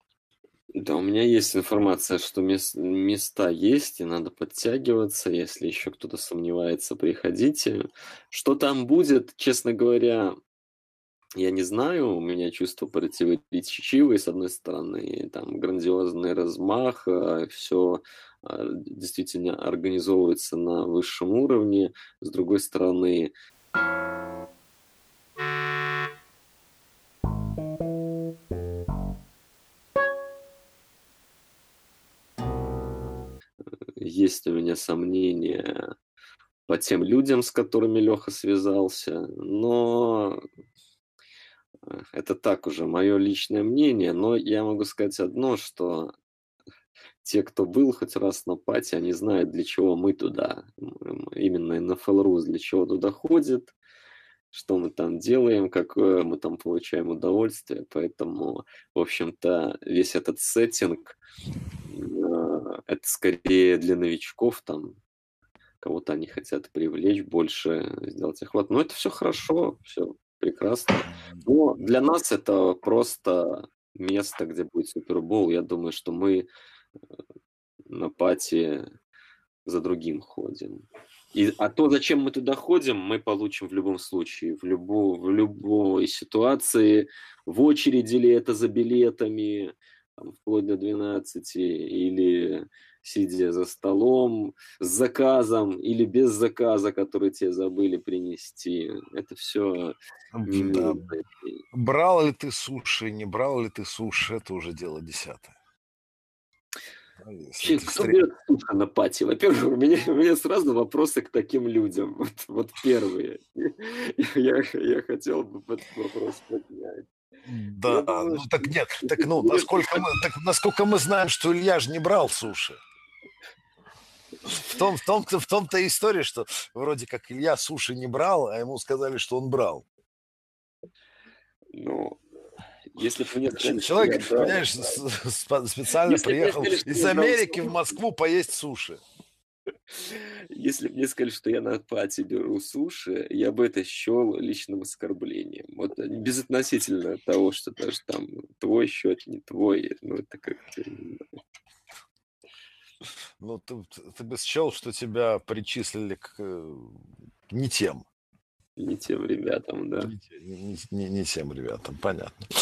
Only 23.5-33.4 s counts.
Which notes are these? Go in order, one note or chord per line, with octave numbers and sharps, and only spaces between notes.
F2 E4 C#5 F6
D3 F#4
G#1
D#3
E3
F2
F#1
C#5
C2 B2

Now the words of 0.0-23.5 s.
Да, у меня есть информация, что мес- места есть, и надо подтягиваться. Если еще кто-то сомневается, приходите. Что там будет, честно говоря, я не знаю, у меня чувство противоречивые, с одной стороны, там грандиозный размах, а, все а, действительно организовывается на высшем уровне, с другой стороны,